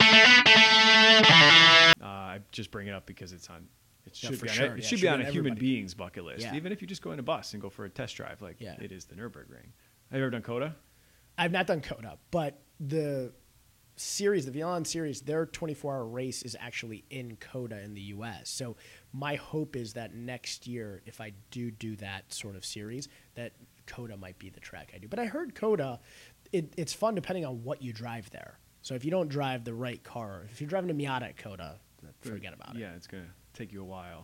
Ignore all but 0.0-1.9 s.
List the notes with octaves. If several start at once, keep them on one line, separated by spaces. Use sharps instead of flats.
A3
A3
B3
A3
A3
A3
D3
E3
D3
E3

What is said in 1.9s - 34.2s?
Uh, I just bring it up because it's on. It should for be on, sure. it Yeah, should be on a human being's bucket list. Yeah. Even if you just go in a bus and go for a test drive, like Yeah. it is the Nurburgring. Have you ever done COTA? I've not done COTA, but the series, the Violon series, their 24 hour race is actually in COTA in the US. So my hope is that next year, if I do do that sort of series, that COTA might be the track I do. But I heard COTA, it, it's fun depending on what you drive there. So if you don't drive the right car, if you're driving a Miata at COTA, forget about it. Yeah, it's gonna take you a while.